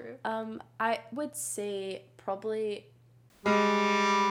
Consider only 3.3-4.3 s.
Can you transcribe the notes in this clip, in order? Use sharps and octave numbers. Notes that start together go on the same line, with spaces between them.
G3 G#3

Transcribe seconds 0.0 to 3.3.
True. Um, I would say probably